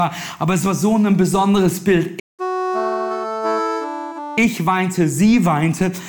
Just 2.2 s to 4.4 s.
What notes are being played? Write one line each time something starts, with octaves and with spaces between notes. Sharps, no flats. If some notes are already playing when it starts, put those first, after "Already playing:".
F#4
A3
A4
E4
D4
D4